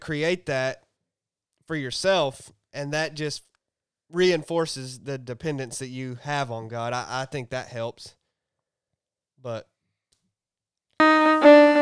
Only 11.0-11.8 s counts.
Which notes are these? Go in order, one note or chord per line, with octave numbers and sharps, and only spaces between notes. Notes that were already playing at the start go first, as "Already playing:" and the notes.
Already playing: D#4
D4